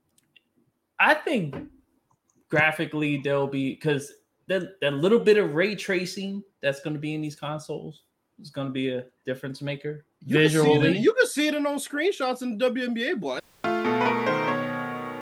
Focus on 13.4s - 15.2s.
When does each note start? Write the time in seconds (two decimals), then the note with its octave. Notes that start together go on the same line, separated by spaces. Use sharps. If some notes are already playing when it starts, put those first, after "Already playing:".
13.64 A3 F4
13.85 B2 A4
14.01 B4
14.05 A3 A#4
14.27 D#3 C5
14.48 B2 C#5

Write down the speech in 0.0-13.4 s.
I think graphically there'll be because that that little bit of ray tracing that's going to be in these consoles is going to be a difference maker You can see it in- visually. you can see it in those screenshots in the WNBA, boy.